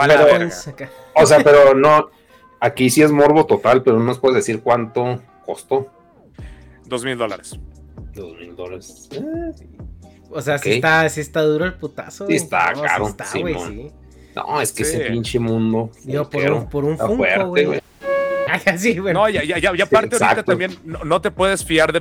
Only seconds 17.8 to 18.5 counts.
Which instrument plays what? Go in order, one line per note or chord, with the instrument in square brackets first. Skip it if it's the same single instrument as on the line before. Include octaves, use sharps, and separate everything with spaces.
[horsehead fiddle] C#5